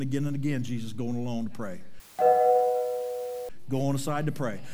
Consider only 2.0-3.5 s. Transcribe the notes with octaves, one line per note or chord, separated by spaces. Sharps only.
B4 D#5 F#5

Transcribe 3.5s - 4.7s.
going aside to pray.